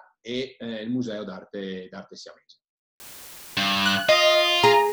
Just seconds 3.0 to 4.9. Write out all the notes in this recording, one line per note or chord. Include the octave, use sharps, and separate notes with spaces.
G2
F#6
F4 D#5
G#4 A#5